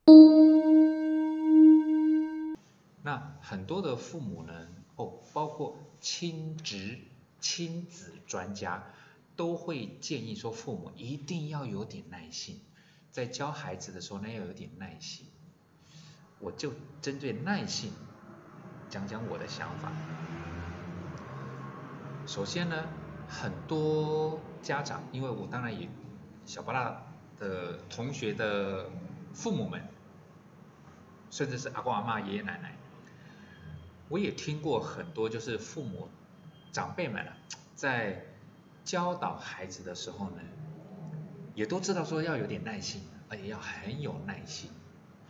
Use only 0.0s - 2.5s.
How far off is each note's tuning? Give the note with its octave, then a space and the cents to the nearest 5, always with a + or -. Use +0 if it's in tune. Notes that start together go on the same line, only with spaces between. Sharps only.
D#4 +10